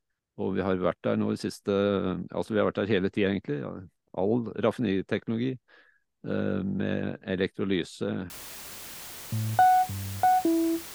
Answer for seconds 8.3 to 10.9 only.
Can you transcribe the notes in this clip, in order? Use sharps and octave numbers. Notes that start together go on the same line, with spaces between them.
A2
F#5
G2
F#5
E4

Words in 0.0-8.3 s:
Og vi har vært der nå i siste Altså vi har vært der hele tida, egentlig. Ja. All raffineriteknologi eh, med elektrolyse,